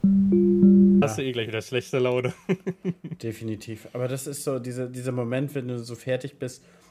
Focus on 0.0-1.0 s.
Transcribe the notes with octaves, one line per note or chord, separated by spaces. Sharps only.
G3
F4
G3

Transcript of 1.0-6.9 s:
hast du eh gleich wieder schlechte Laune. Definitiv. Aber das ist so dieser, dieser Moment, wenn du so fertig bist.